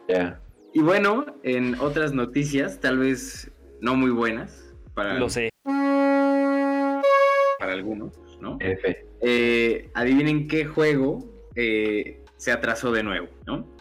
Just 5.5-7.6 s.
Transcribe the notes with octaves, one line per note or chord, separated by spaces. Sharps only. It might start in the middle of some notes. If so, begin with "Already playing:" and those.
C#4
C#5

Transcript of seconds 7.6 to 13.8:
para algunos. ¿no? F. Eh, adivinen qué juego eh, se atrasó de nuevo, ¿no?